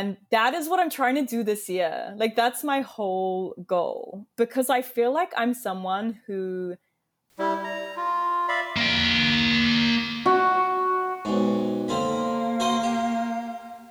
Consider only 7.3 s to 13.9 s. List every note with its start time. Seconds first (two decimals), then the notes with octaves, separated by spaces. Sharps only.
7.39 G3 E4
7.64 A#5
7.97 F4
8.48 D5 E5 F5 B5
8.77 A#3 G5
10.26 F#4
11.25 B1 G#2
11.88 D3 A#3 C4 B5
12.60 F#4 C5 D#5
12.83 G4